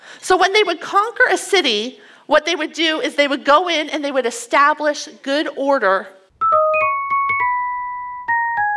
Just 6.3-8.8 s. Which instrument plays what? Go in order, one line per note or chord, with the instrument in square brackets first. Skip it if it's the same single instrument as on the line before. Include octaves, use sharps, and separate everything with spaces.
[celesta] E6
D#5 D#6
D#7
C#6 C#7
C#6 C#7
C#7
B5 B6
A#5 A#6
G#5 G#6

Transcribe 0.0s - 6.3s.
So, when they would conquer a city, what they would do is they would go in and they would establish good order